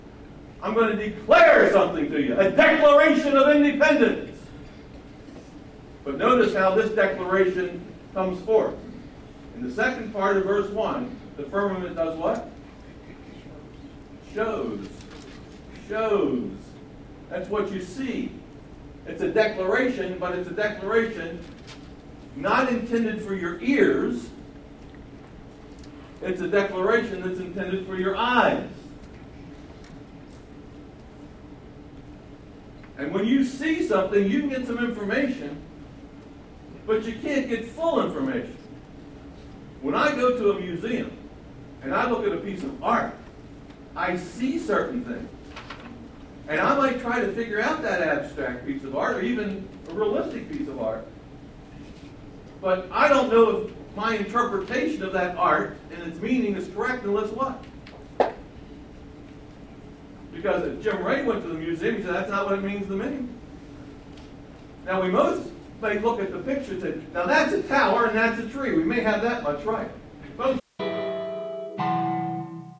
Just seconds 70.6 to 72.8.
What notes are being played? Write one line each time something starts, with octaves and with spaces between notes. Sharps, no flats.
F#3 E4 G4 G#4 B4
C2 E3 F#3 F#5 A5 C6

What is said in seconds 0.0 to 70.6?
I'm going to declare something to you, a declaration of independence. But notice how this declaration comes forth. In the second part of verse 1, the firmament does what? Shows. Shows. That's what you see. It's a declaration, but it's a declaration not intended for your ears. It's a declaration that's intended for your eyes. And when you see something, you can get some information, but you can't get full information. When I go to a museum and I look at a piece of art, I see certain things. And I might try to figure out that abstract piece of art or even a realistic piece of art. But I don't know if my interpretation of that art and its meaning is correct unless what? Because if Jim Ray went to the museum, he said that's not what it means to me. Now we most may look at the picture and say, now that's a tower and that's a tree. We may have that much right. Both